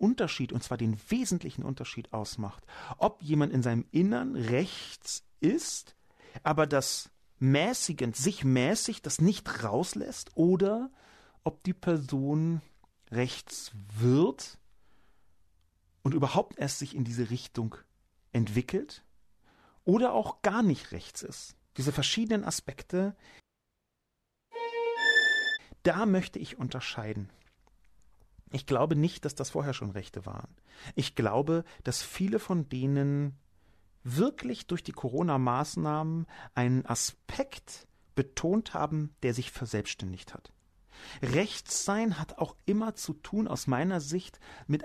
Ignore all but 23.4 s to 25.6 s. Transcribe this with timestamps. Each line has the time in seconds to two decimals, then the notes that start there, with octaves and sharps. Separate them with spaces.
24.54 A#4
24.99 A6